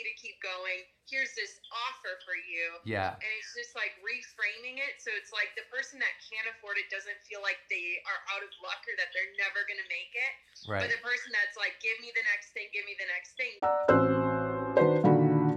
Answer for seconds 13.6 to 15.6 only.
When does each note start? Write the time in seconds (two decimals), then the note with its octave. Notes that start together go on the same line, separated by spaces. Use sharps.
13.62 D5 F#5 A#5 E6
13.88 A1 C4 F#4 C5 E6 F#6
14.77 D#3 D4 F#4 B4 C5
15.03 A#2 D3 D#3 F#4 B5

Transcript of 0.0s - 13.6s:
to keep going, here's this offer for you. Yeah. And it's just like reframing it, so it's like the person that can't afford it doesn't feel like they are out of luck or that they're never gonna make it. Right. But the person that's like, give me the next thing, give me the next thing,